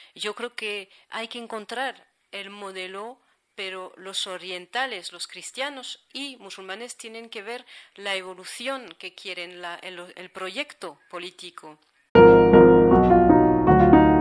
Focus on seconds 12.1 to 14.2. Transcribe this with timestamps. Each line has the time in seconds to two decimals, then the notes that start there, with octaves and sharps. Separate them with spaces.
12.15 G#1 G#2 F3 A#4
12.53 G#1 G#2 F3 A#4
12.91 B1 B2 F#3 F#4
13.10 F4
13.29 B1 B2 F#3 D#4
13.67 D2 D3 F#3 F#4
13.80 F4
13.93 D#4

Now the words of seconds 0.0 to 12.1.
Yo creo que hay que encontrar el modelo, pero los orientales, los cristianos y musulmanes tienen que ver la evolución que quieren, el proyecto político.